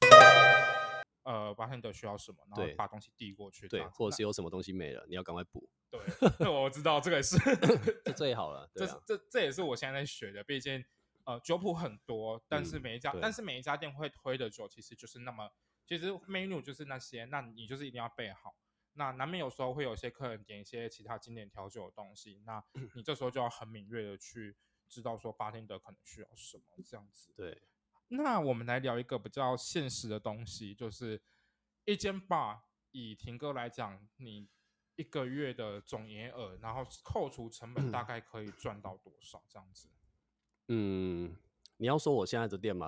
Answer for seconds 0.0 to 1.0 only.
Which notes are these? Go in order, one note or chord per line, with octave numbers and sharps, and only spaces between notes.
B4
D#5
G5